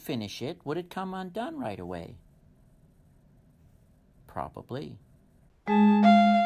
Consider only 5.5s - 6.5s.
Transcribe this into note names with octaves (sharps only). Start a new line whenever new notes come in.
G#3 G#4 A5
F5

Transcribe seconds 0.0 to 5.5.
finish it, would it come undone right away? Probably.